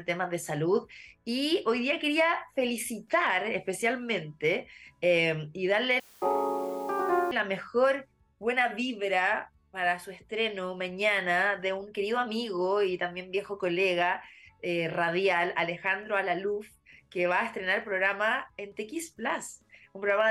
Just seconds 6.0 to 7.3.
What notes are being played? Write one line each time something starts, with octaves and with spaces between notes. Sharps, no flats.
F#3 A3 C#4 G#4
G4
F#4
F4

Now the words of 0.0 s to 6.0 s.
de temas de salud. Y hoy día quería felicitar especialmente y darle